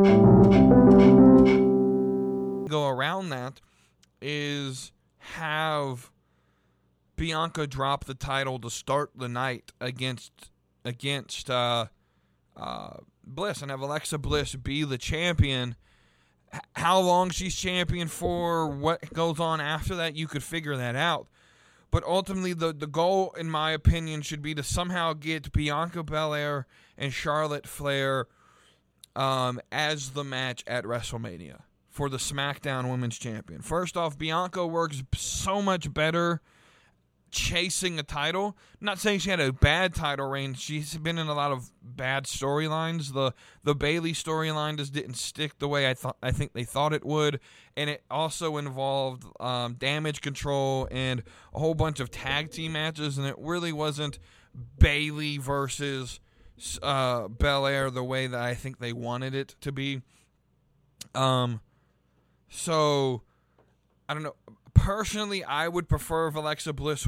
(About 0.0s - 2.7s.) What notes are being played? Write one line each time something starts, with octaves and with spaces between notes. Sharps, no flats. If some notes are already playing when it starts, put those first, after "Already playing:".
Already playing: G3
A2
B1
G3
C3
B3
G3
C3
C4
G3